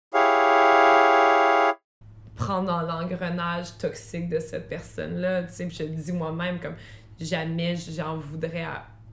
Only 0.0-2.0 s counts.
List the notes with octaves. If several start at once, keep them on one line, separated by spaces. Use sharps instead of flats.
E4 G4 G#4 C#5 F5